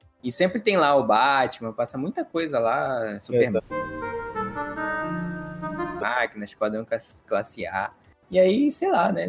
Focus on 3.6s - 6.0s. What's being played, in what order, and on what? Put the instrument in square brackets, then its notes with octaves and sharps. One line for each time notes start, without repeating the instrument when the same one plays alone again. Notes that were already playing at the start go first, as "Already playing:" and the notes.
[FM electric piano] G2 D#3 A#3 D#4 G4 [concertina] C5
[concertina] A#4
[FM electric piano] C2 A#2 G3 [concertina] A4
[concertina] D4
D#4
[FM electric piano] G1 F2 D3 F3
[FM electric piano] D#2 D#3 G3 D4 [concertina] D#4
[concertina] F4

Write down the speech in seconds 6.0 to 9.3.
Máquina, Esquadrão Classe- A. E aí, sei lá, né?